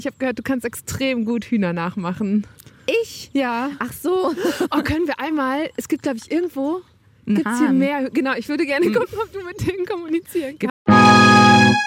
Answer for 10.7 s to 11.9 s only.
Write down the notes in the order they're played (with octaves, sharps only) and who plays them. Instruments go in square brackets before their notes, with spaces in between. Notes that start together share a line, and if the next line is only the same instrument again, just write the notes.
[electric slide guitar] G#2 B2 [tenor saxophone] G#4 [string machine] G#5